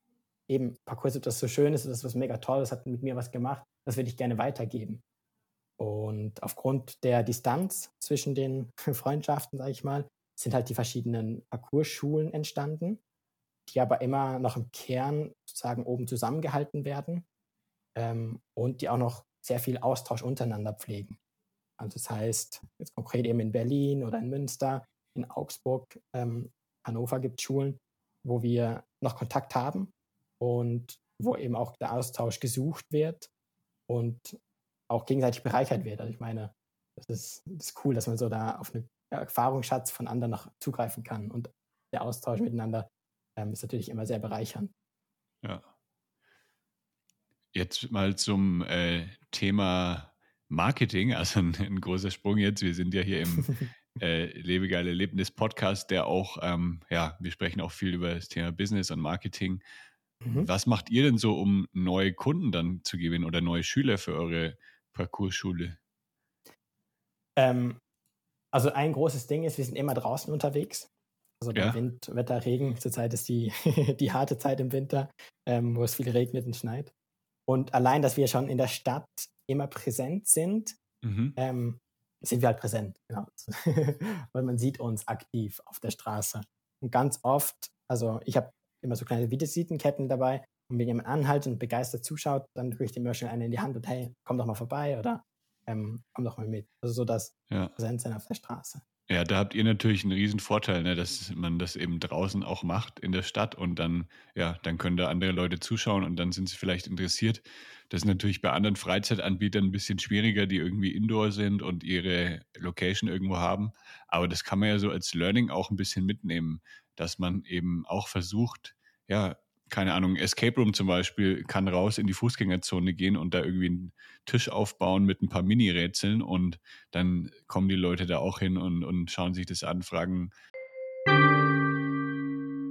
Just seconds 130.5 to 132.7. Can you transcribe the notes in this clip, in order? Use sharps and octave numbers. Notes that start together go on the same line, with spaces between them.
C5
D3 C#4 G4 A#4 D6 G6 B6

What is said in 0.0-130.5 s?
eben Parcours, das so schön ist, das ist was mega toll, das hat mit mir was gemacht, das würde ich gerne weitergeben. Und aufgrund der Distanz zwischen den Freundschaften, sage ich mal, sind halt die verschiedenen Parcoursschulen entstanden, die aber immer noch im Kern sozusagen oben zusammengehalten werden ähm, und die auch noch sehr viel Austausch untereinander pflegen. Also das heißt, jetzt konkret eben in Berlin oder in Münster, in Augsburg, ähm, Hannover gibt es Schulen, wo wir noch Kontakt haben und wo eben auch der Austausch gesucht wird und auch gegenseitig bereichert wird. Also ich meine, das ist, das ist cool, dass man so da auf einen Erfahrungsschatz von anderen noch zugreifen kann und der Austausch miteinander ähm, ist natürlich immer sehr bereichernd. Ja. Jetzt mal zum äh, Thema Marketing, also ein, ein, großer Sprung jetzt. Wir sind ja hier im äh, Lebegeil Erlebnis Podcast, der auch, ähm, ja, wir sprechen auch viel über das Thema Business und Marketing. Mhm. Was macht ihr denn so, um neue Kunden dann zu gewinnen oder neue Schüler für eure Parcours-Schule? Ähm, also ein großes Ding ist, wir sind immer draußen unterwegs. Also bei ja. Wind, Wetter, Regen. Zurzeit ist die, die harte Zeit im Winter, ähm, wo es viel regnet und schneit. Und allein, dass wir schon in der Stadt immer präsent sind, mhm. ähm, sind wir halt präsent. Genau. Weil man sieht uns aktiv auf der Straße. Und ganz oft, also ich habe immer so kleine Visitenketten dabei. Und wenn jemand anhaltet und begeistert zuschaut, dann drücke ich dem schnell eine in die Hand und hey, komm doch mal vorbei oder ähm, komm doch mal mit. Also so das Ja. Präsent sein auf der Straße. Ja, da habt ihr natürlich einen riesen Vorteil, ne, dass man das eben draußen auch macht in der Stadt und dann, ja, dann können da andere Leute zuschauen und dann sind sie vielleicht interessiert. Das ist natürlich bei anderen Freizeitanbietern ein bisschen schwieriger, die irgendwie indoor sind und ihre Location irgendwo haben. Aber das kann man ja so als Learning auch ein bisschen mitnehmen, dass man eben auch versucht, ja, keine Ahnung, Escape Room zum Beispiel kann raus in die Fußgängerzone gehen und da irgendwie einen Tisch aufbauen mit ein paar Mini-Rätseln und dann kommen die Leute da auch hin und, und schauen sich das an, fragen,